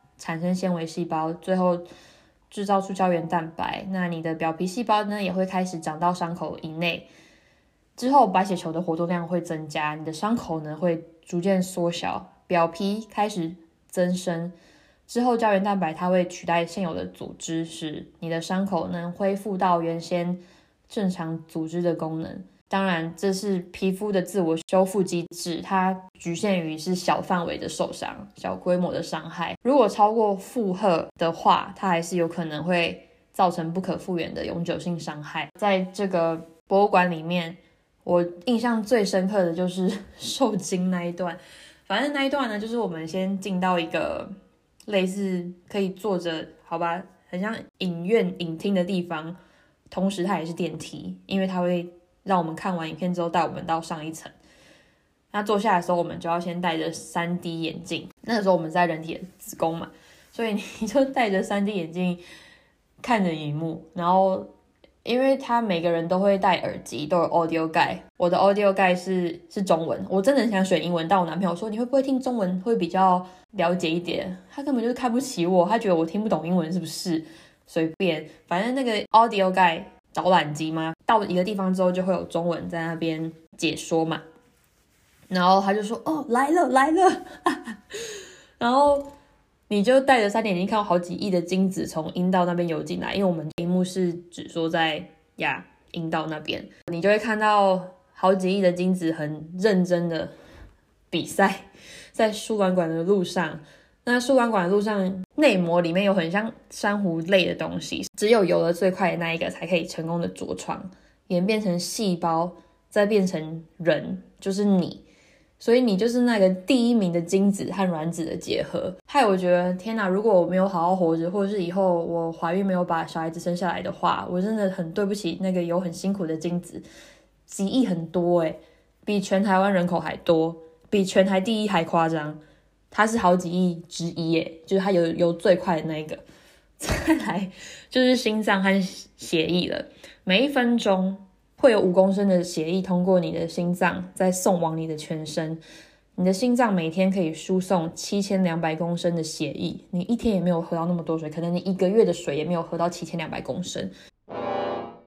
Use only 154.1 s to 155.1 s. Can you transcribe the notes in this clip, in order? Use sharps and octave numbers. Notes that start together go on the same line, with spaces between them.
F2 A#2 C#3 E3 G3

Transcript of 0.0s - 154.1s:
产生纤维细胞，最后制造出胶原蛋白。那你的表皮细胞呢，也会开始长到伤口以内。之后，白血球的活动量会增加，你的伤口呢会逐渐缩小，表皮开始增生。之后，胶原蛋白它会取代现有的组织，使你的伤口能恢复到原先正常组织的功能。当然，这是皮肤的自我修复机制，它局限于是小范围的受伤、小规模的伤害。如果超过负荷的话，它还是有可能会造成不可复原的永久性伤害。在这个博物馆里面。我印象最深刻的就是 受精那一段，反正那一段呢，就是我们先进到一个类似可以坐着，好吧，很像影院影厅的地方，同时它也是电梯，因为它会让我们看完影片之后带我们到上一层。那坐下来的时候，我们就要先戴着 3D 眼镜，那个时候我们在人体的子宫嘛，所以你 就戴着 3D 眼镜 看着荧幕，然后。因为他每个人都会戴耳机，都有 audio guide。我的 audio guide 是是中文，我真的很想选英文，但我男朋友说，你会不会听中文会比较了解一点？他根本就是看不起我，他觉得我听不懂英文是不是？随便，反正那个 audio guide 导览机嘛，到一个地方之后就会有中文在那边解说嘛。然后他就说：“哦，来了来了。”然后。你就带着三点睛看到好几亿的精子从阴道那边游进来，因为我们荧幕是只说在呀阴道那边，你就会看到好几亿的精子很认真的比赛，在输卵管的路上。那输卵管的路上，内膜里面有很像珊瑚类的东西，只有游得最快的那一个才可以成功的着床，演变成细胞，再变成人，就是你。所以你就是那个第一名的精子和卵子的结合。害我觉得天哪！如果我没有好好活着，或者是以后我怀孕没有把小孩子生下来的话，我真的很对不起那个有很辛苦的精子，几亿很多诶，比全台湾人口还多，比全台第一还夸张。它是好几亿之一耶，就是它有有最快的那一个。再来就是心脏和血液了，每一分钟会有五公升的血液通过你的心脏，再送往你的全身。你的心脏每天可以输送七千两百公升的血液，你一天也没有喝到那么多水，可能你一个月的水也没有喝到七千两百公升，